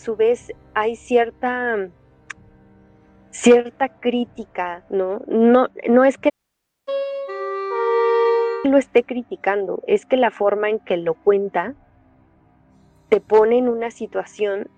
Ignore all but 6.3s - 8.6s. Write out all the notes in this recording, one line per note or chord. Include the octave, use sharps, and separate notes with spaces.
C#5
G4
A#4
G4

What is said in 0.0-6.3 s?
su vez hay cierta cierta crítica, ¿no? ¿no? No es que